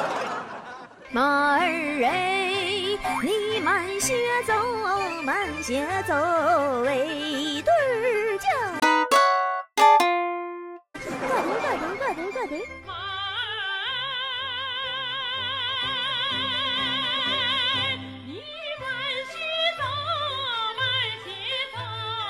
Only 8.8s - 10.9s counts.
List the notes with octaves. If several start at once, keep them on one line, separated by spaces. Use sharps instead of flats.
D#4 B4 B5
C#5 E5 F#5
G#4 D5 A5
F4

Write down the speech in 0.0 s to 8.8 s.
马儿哎，你慢些走，慢些走，哎，对儿叫，